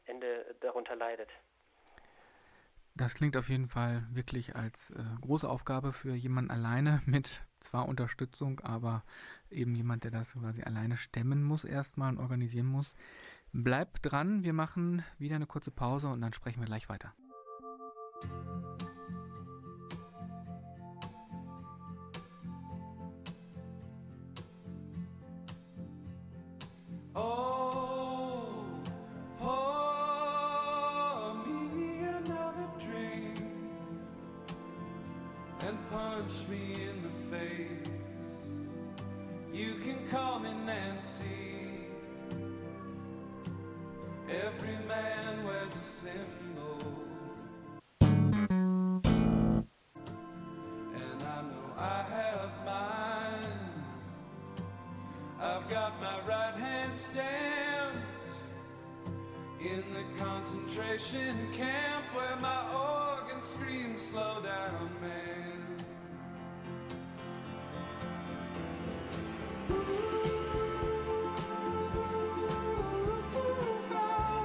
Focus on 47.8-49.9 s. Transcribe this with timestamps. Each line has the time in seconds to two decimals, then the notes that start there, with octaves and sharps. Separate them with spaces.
48.01 G#2 D3 F#3 A3
48.32 G2 G#3
48.50 F#3
49.04 E1 A1 A3